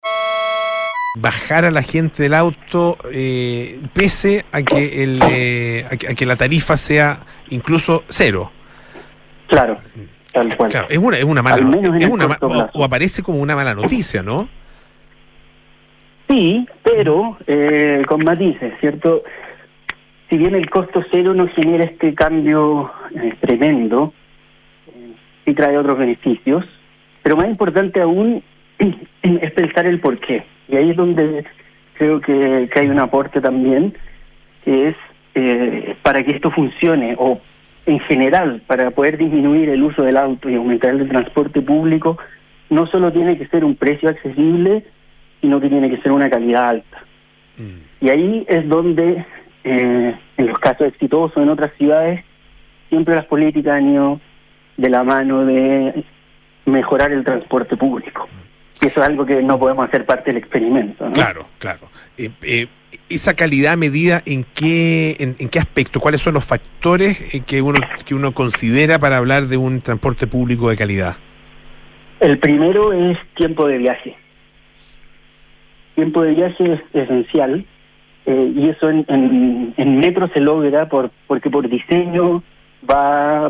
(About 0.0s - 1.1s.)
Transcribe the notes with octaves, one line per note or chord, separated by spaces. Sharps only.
E5 C#6
C#6
B5